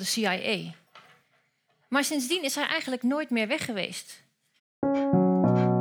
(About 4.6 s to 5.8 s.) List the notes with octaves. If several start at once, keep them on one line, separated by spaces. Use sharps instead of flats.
C#4
F#3
B2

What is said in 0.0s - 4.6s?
CIA. Maar sindsdien is hij eigenlijk nooit meer weg geweest.